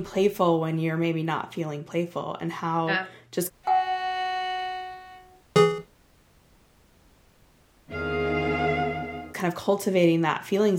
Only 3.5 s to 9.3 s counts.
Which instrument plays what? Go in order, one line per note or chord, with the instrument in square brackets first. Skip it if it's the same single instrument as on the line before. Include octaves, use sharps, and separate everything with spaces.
[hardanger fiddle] F#4 [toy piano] F#5 G#5
[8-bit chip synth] E3 G#4
[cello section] E2 D#3 C4 D#4 G#4 F5